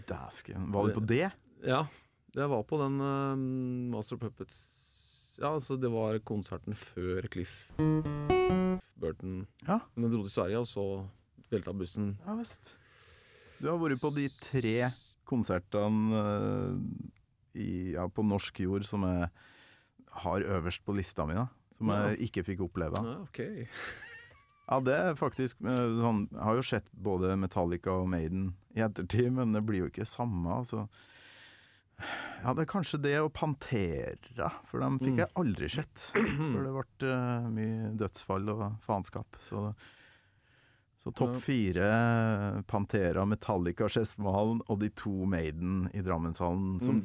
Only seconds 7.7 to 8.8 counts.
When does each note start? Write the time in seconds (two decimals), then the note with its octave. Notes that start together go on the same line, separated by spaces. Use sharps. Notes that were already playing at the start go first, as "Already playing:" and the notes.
7.79 D#3
8.05 D3
8.30 F#4
8.50 F#3